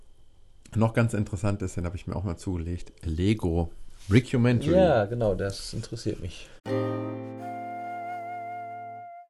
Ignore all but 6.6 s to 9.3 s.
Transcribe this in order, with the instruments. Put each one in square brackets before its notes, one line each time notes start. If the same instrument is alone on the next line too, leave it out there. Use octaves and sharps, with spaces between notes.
[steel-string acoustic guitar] A2 C4 G4 [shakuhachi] D#4
[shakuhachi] F5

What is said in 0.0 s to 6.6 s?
Noch ganz interessant ist, den habe ich mir auch mal zugelegt, Lego Brickumentary. Ja, genau, das interessiert mich.